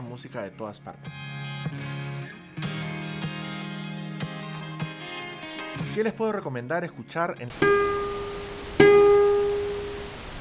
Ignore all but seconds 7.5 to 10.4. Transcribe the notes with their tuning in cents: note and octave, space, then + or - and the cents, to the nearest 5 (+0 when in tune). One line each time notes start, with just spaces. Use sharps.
G#4 -45
G#4 -30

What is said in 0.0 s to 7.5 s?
música de todas partes. ¿Qué les puedo recomendar escuchar en